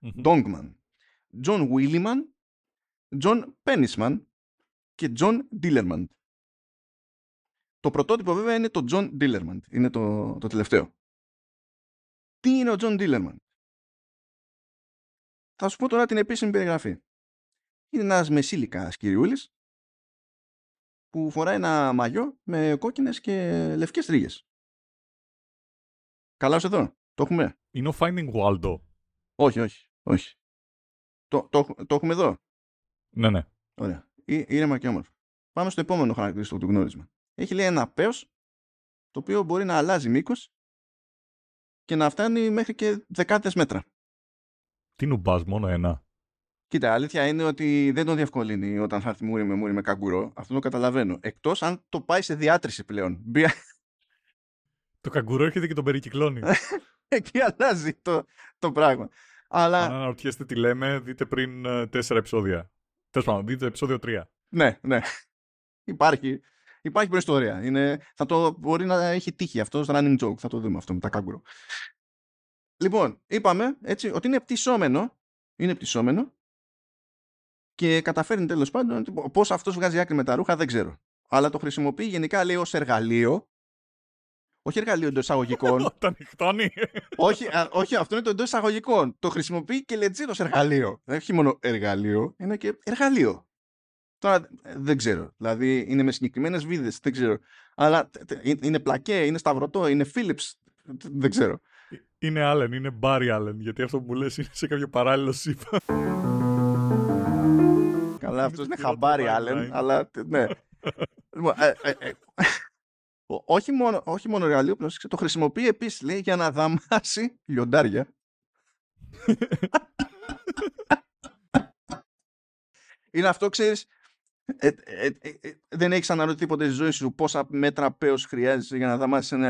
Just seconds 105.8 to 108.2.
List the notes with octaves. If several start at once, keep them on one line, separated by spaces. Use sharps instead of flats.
D2
F#3
B2
B2
B2
B2
A3
G2
D#2
D#3
F4
G#3
E3